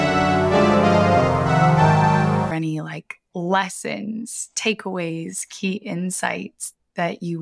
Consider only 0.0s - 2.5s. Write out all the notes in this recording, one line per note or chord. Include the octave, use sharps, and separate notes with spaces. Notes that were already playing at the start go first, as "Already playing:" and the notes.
Already playing: F#2 D3 F#3 E5 F#5
G2 D3 F3 G#3 D5 E5
D#5 F5
F2 C3 D#3
E5 F#5
G#2 D#3 F#3 G5 A5